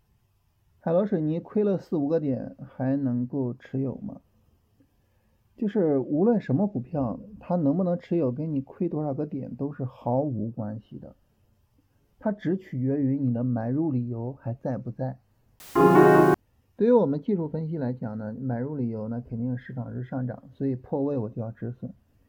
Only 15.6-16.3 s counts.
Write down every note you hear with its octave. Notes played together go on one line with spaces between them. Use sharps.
C3 D#3 F#3 F4 G#4
G#4
D#4 F#4
D#4 F#4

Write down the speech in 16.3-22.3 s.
对于我们技术分析来讲呢，买入理由呢肯定市场是上涨，所以破位我就要止损。